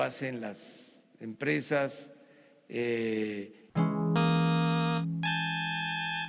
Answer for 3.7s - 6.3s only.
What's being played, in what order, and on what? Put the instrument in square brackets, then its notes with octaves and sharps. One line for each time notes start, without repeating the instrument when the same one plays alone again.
[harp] E3 G#3 C#4
[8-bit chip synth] A#3 D#6
G#5 A5 G6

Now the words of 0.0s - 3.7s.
hacen las empresas eh,